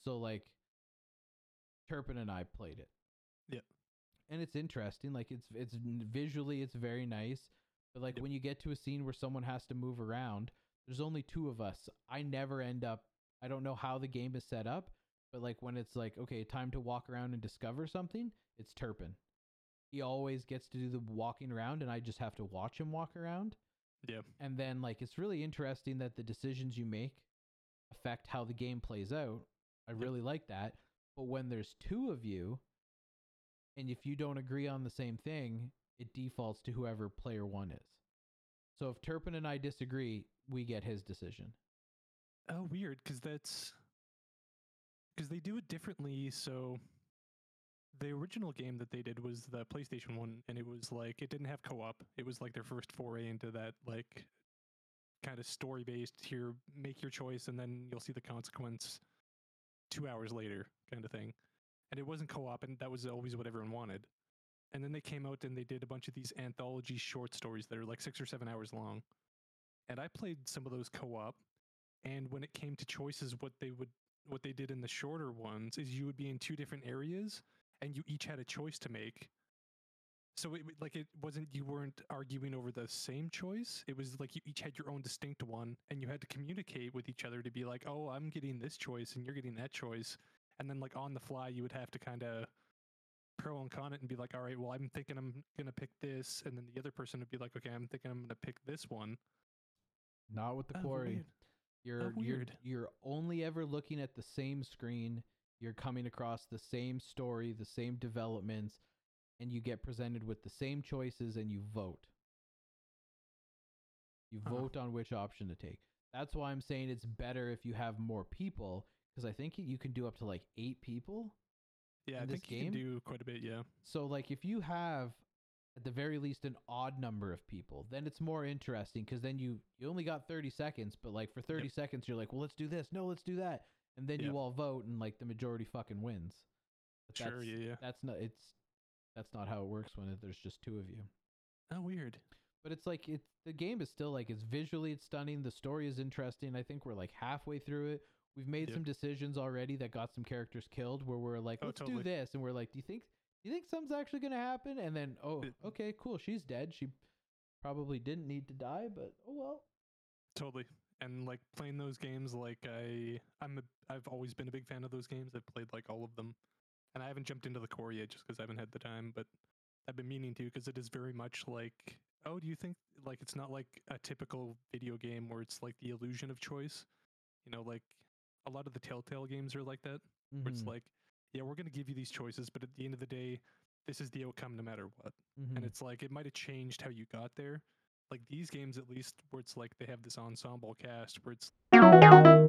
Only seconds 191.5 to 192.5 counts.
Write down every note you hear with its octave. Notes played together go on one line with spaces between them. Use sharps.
A#3 F#4
F#3 E4
E3 F#4
D#3 G#4
F#4
E4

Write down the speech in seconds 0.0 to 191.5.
So, like, Turpin and I played it. Yep. And it's interesting. Like, it's it's visually, it's very nice. But like Yep. when you get to a scene where someone has to move around, there's only two of us. I never end up. I don't know how the game is set up, but like when it's like, okay, time to walk around and discover something, it's Turpin. He always gets to do the walking around, and I just have to watch him walk around. Yeah. And then like it's really interesting that the decisions you make affect how the game plays out. I Yep. really like that. But when there's two of you, and if you don't agree on the same thing, it defaults to whoever player one is. So if Turpin and I disagree, we get his decision. Oh, weird. Because that's because they do it differently. So the original game that they did was the PlayStation one, and it was like it didn't have co-op. It was like their first foray into that like kind of story based. Here, make your choice, and then you'll see the consequence two hours later, kind of thing. And it wasn't co-op, and that was always what everyone wanted. And then they came out and they did a bunch of these anthology short stories that are like six or seven hours long. And I played some of those co-op, and when it came to choices, what they would what they did in the shorter ones is you would be in two different areas and you each had a choice to make. So it like it wasn't you weren't arguing over the same choice. It was like you each had your own distinct one and you had to communicate with each other to be like, "Oh, I'm getting this choice and you're getting that choice." And then like on the fly you would have to kind of pro and con it and be like, "All right, well, I'm thinking I'm to pick this." And then the other person would be like, "Okay, I'm thinking I'm to pick this one." Not with the Oh, quarry. weird. You're Oh, you're you're only ever looking at the same screen. You're coming across the same story, the same developments, and you get presented with the same choices and you vote. You Huh. vote on which option to take. That's why I'm saying it's better if you have more people because I think you can do up to like 8 people. Yeah, I this think you game? can do quite a bit, yeah. So like if you have at the very least an odd number of people, then it's more interesting because then you you only got 30 seconds, but like for 30 Yep. seconds you're like, well, let's do this. No, let's do that. And then you all vote and like the majority fucking wins. But Sure, that's, yeah, yeah. That's not it's that's not how it works when there's just two of you. Oh, weird. But it's like it's the game is still like it's visually it's stunning. The story is interesting. I think we're like halfway through it. We've made Yep. some decisions already that got some characters killed where we're like, Oh, let's totally. do this, and we're like, do you think you think something's actually gonna happen? And then oh, okay, cool, she's dead. She probably didn't need to die, but oh well. Totally. And like playing those games, like I, I'm, a, I've always been a big fan of those games. I've played like all of them, and I haven't jumped into the core yet just because I haven't had the time. But I've been meaning to because it is very much like, oh, do you think like it's not like a typical video game where it's like the illusion of choice? You know, like a lot of the Telltale games are like that, where it's Mhm, like, yeah, we're gonna give you these choices, but at the end of the day, this is the outcome no matter what. mhm. and it's like it might have changed how you got there. Like these games at least where it's like they have this ensemble cast where it's